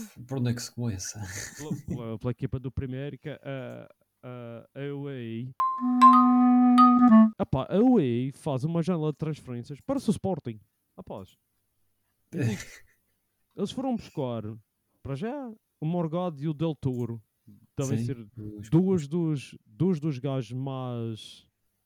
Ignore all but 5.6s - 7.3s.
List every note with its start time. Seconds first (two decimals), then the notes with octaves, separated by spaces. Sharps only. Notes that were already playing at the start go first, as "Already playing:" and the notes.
Already playing: C6
5.81 B3
6.02 C6
6.13 D#6
6.78 D#6
6.99 B3
7.09 A3